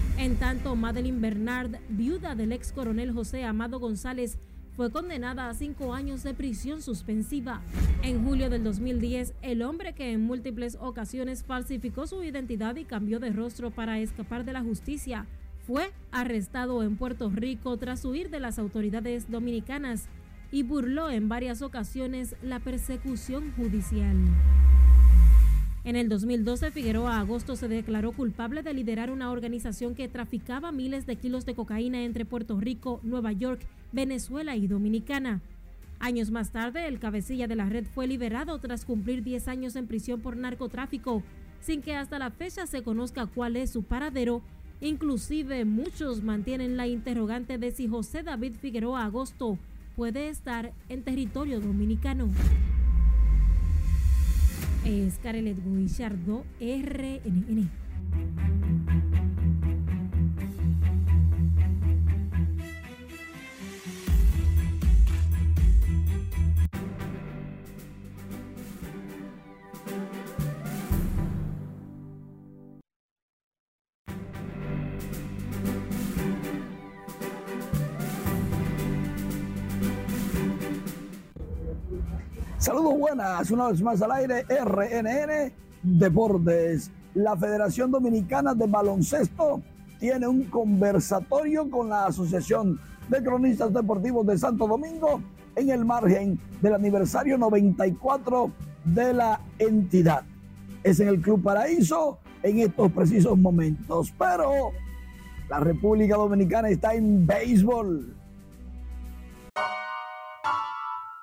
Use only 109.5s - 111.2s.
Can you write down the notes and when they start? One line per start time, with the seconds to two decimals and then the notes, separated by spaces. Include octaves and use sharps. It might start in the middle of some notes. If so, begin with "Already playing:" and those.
109.56 D#5 F#5 A#5 C6 D6
110.44 A5 B5 C#6 D6 E6 F6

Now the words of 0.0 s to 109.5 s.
En tanto, Madeline Bernard, viuda del ex coronel José Amado González, fue condenada a cinco años de prisión suspensiva. En julio del 2010, el hombre que en múltiples ocasiones falsificó su identidad y cambió de rostro para escapar de la justicia, fue arrestado en Puerto Rico tras huir de las autoridades dominicanas y burló en varias ocasiones la persecución judicial. En el 2012, Figueroa Agosto se declaró culpable de liderar una organización que traficaba miles de kilos de cocaína entre Puerto Rico, Nueva York, Venezuela y Dominicana. Años más tarde, el cabecilla de la red fue liberado tras cumplir 10 años en prisión por narcotráfico, sin que hasta la fecha se conozca cuál es su paradero. Inclusive muchos mantienen la interrogante de si José David Figueroa Agosto puede estar en territorio dominicano es Carelet Guillardo, RNN. Saludos buenas, una vez más al aire, RNN Deportes. La Federación Dominicana de Baloncesto tiene un conversatorio con la Asociación de Cronistas Deportivos de Santo Domingo en el margen del aniversario 94 de la entidad. Es en el Club Paraíso en estos precisos momentos, pero la República Dominicana está en béisbol